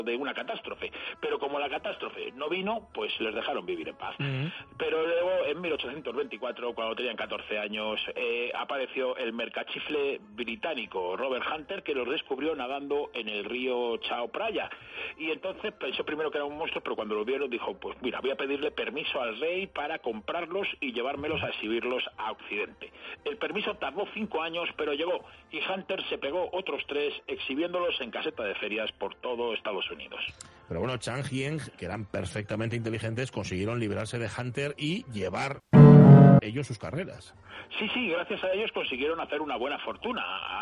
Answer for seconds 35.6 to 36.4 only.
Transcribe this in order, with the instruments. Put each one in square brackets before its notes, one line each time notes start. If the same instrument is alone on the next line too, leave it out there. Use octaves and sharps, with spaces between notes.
[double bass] D3 [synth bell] D#3 F#3 A#3
[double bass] C#3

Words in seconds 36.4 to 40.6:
ellos sus carreras. Sí, sí, gracias a ellos consiguieron hacer una buena fortuna.